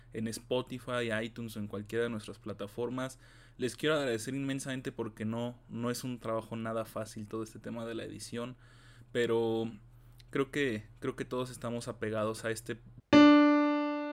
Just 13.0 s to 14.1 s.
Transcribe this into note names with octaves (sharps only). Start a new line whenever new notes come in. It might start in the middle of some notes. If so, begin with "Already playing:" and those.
D4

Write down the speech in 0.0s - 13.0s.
en Spotify, iTunes o en cualquiera de nuestras plataformas. Les quiero agradecer inmensamente porque no, no es un trabajo nada fácil todo este tema de la edición, pero creo que, creo que todos estamos apegados a este